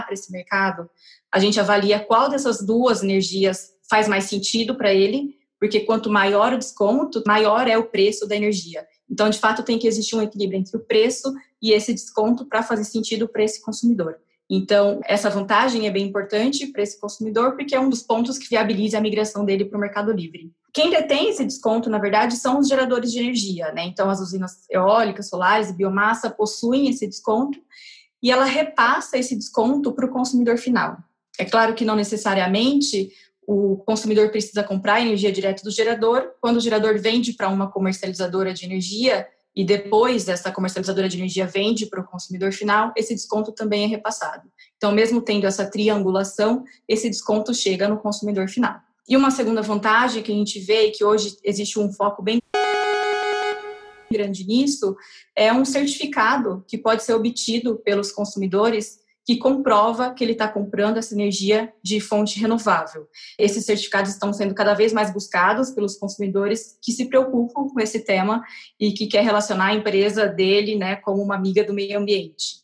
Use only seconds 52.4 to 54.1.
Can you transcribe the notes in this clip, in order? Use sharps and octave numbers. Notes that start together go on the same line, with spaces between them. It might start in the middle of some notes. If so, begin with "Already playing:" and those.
G#4 F#5